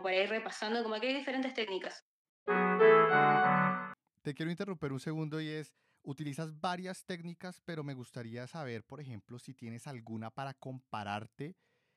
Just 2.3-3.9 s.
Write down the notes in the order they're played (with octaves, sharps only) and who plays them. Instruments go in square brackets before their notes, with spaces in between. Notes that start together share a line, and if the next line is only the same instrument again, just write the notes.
[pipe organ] F#3 B3 F#4 [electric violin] G#4
[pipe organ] E3 A3 E4 G#4 [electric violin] A4
[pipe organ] D3 G#3 D4 F#4 [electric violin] F#5
[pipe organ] D3 F#3 B3